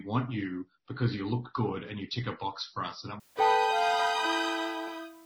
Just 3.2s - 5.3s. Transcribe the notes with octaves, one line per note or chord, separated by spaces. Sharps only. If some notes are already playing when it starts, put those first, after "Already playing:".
A4 B4 G5 A5 B5 D#6 G6
F5
E4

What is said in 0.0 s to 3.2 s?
want you because you look good and you tick a box for us and it